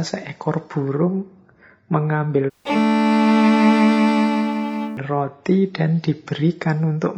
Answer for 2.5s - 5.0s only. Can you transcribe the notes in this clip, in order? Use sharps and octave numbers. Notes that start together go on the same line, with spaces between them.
A3 D4